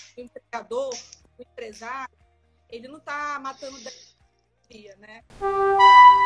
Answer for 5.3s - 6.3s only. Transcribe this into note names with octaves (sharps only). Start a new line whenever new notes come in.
G4
B5